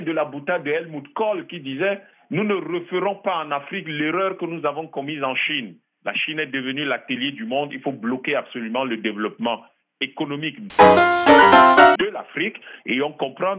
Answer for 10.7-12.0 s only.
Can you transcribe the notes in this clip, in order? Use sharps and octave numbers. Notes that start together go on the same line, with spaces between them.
F#2 D#4 G#4 B4
F4
C#4 D4 A4 A#4 D5
G2 A#5 B5 F#6
C4 F4 C5 E5 A5 C6
D4 F#4 E5 F5 A#5